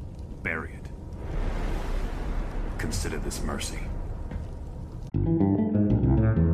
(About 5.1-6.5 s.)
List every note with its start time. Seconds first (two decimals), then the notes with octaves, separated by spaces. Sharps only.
5.14 G1
5.26 E3
5.40 G2
5.58 A3
5.74 G#2
5.90 A#1
6.03 C2
6.17 A2
6.36 E2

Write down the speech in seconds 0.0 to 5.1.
Bury it. Consider this mercy.